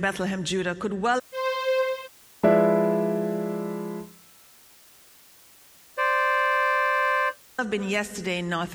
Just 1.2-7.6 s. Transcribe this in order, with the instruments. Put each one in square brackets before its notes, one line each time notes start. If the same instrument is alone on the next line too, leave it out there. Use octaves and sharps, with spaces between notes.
[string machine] C5
[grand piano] F3 G#3 E4 B4 D5 E5
[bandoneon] C5 D5